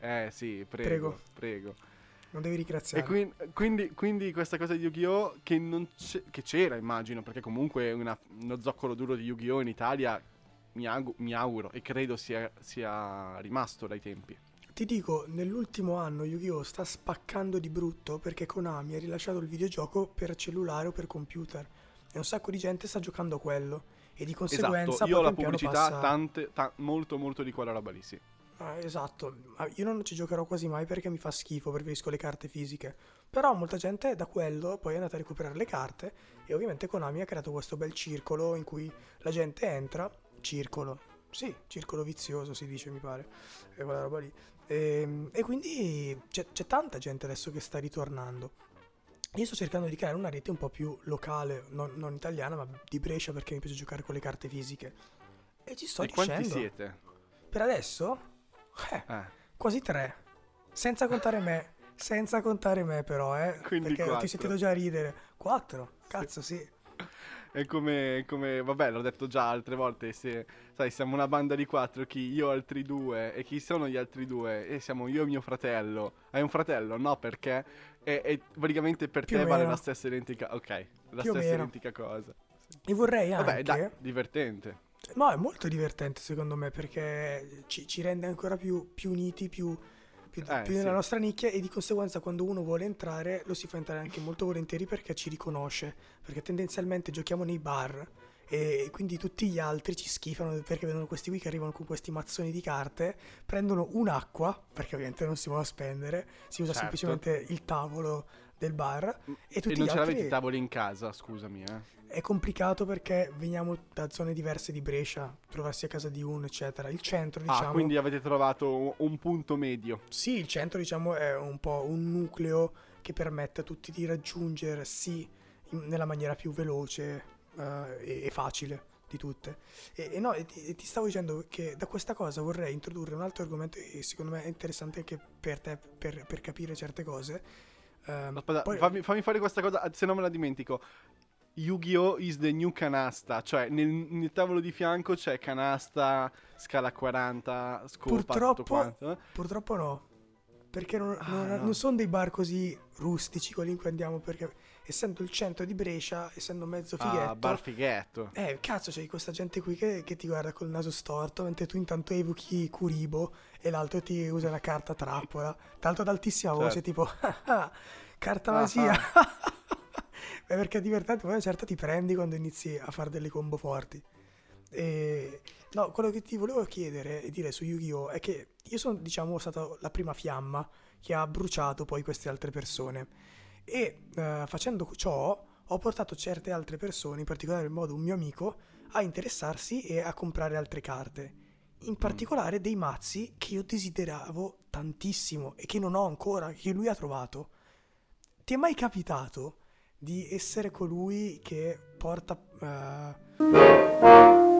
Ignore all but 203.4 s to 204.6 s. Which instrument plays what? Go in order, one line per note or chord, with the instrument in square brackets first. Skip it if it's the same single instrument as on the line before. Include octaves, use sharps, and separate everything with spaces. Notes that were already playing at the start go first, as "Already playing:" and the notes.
Already playing: [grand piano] D#4
[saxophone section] D#2 C#3 F3 A3 C#4
[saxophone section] D#2 D#3 F#3 A#3 [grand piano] F4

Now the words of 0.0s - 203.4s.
Eh sì, prego, Prego. prego. Non devi ringraziare. E quindi, quindi, quindi questa cosa di Yu-Gi-Oh! Che, che c'era, immagino, perché comunque una- uno zoccolo duro di Yu-Gi-Oh! in Italia mi, augu- mi auguro e credo sia, sia rimasto dai tempi. Ti dico, nell'ultimo anno Yu-Gi-Oh! sta spaccando di brutto perché Konami ha rilasciato il videogioco per cellulare o per computer e un sacco di gente sta giocando a quello e di conseguenza Esatto, io ho la pubblicità passa- tante, ta- molto molto di quella roba lì, sì. Ah, esatto, io non ci giocherò quasi mai perché mi fa schifo, preferisco le carte fisiche. Però molta gente da quello poi è andata a recuperare le carte e ovviamente Konami ha creato questo bel circolo in cui la gente entra, circolo, sì, circolo vizioso si dice mi pare, è quella roba lì. E, e quindi c'è, c'è tanta gente adesso che sta ritornando. Io sto cercando di creare una rete un po' più locale, non, non italiana, ma di Brescia perché mi piace giocare con le carte fisiche. E ci sto e quanti riuscendo. siete? Per adesso? Eh, Eh, Quasi tre. Senza contare me. Senza contare me, però, eh. Quindi perché ti ho quattro. sentito già ridere. Quattro? Cazzo, sì. è come, come- vabbè, l'ho detto già altre volte, se, sai, siamo una banda di quattro, chi? Io altri due, e chi sono gli altri due? E siamo io e mio fratello. Hai un fratello? No, perché? E, e praticamente per Più te vale la stessa identica, ok, la Più stessa identica cosa. E vorrei anche... Vabbè, dai, divertente. No, è molto divertente secondo me perché ci, ci rende ancora più, più uniti, più, più, Eh, più sì. nella nostra nicchia e di conseguenza quando uno vuole entrare lo si fa entrare anche molto volentieri perché ci riconosce, perché tendenzialmente giochiamo nei bar e quindi tutti gli altri ci schifano perché vedono questi qui che arrivano con questi mazzoni di carte, prendono un'acqua, perché ovviamente non si può spendere, si usa Certo. semplicemente il tavolo del bar e tutti e non gli ce l'avete i tavoli in casa, scusami, eh. è complicato perché veniamo da zone diverse di Brescia, trovarsi a casa di uno, eccetera. Il centro, diciamo, Ah, quindi avete trovato un, un punto medio. sì, il centro, diciamo, è un po' un nucleo che permette a tutti di raggiungersi in- nella maniera più veloce eh, e, e facile di tutte. E, e no, e ti, ti stavo dicendo che da questa cosa vorrei introdurre un altro argomento e secondo me è interessante anche per te, per, per capire certe cose. Ehm, Aspetta, poi- fammi, fammi fare questa cosa, se non me la dimentico. Yu-Gi-Oh! is the new canasta, cioè nel, nel tavolo di fianco c'è canasta, scala 40, scopa, tutto Purtroppo- quanto. eh. Purtroppo no. Perché non, Ah, non- no. non sono dei bar così rustici quelli in cui andiamo. Perché essendo il centro di Brescia, essendo mezzo fighetto. Ah, bar fighetto. Eh, cazzo, c'è questa gente qui che, che ti guarda col naso storto mentre tu intanto evochi Curibo e l'altro ti usa una carta trappola. Tra l'altro ad altissima voce, Certo. tipo, "Ah, carta Ah, magia. Beh, perché è divertente, poi certa ti prendi quando inizi a fare delle combo forti. E, no, quello che ti volevo chiedere e dire su Yu-Gi-Oh! è che io sono, diciamo, stato la prima fiamma che ha bruciato poi queste altre persone. E eh, facendo ciò ho portato certe altre persone, in particolare in modo un mio amico, a interessarsi e a comprare altre carte. In particolare dei mazzi che io desideravo tantissimo e che non ho ancora, che lui ha trovato. Ti è mai capitato di essere colui che porta eh,